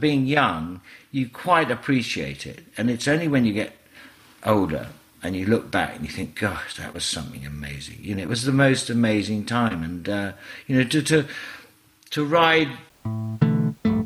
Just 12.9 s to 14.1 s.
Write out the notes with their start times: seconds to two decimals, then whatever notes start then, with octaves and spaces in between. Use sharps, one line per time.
13.05 A2
13.41 B2 D3 E3 A3
13.85 D1 A#1 G2 A3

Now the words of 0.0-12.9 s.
being young, you quite appreciate it. And it's only when you get older and you look back and you think, gosh, that was something amazing. You know, it was the most amazing time. And, uh, you know, to, to, to ride